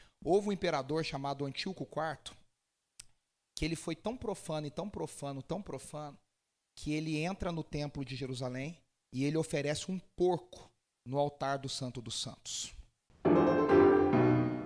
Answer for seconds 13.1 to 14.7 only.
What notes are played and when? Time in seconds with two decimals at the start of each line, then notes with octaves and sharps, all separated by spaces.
13.25 E1 E2 D3 F3 D5
13.35 C5
13.47 C5
13.58 A4
13.69 F1 F2 D3 F3 G4
14.13 B1 B2